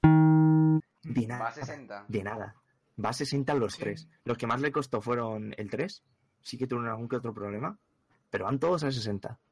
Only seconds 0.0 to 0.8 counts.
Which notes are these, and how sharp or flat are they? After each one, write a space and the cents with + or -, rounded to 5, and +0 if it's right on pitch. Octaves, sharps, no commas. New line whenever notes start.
D#3 +20